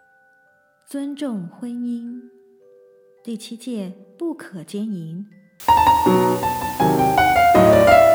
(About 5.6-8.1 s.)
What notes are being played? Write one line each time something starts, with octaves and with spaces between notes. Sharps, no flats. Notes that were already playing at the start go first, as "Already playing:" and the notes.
A#5
A5
A#5
B2 F#3
A5
A5
C3 D#3 F#3 G#5
G5
F#5
F5
A2 F#3 D#5
D5
F5
E5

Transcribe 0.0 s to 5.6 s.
尊重婚姻，第七戒不可奸淫。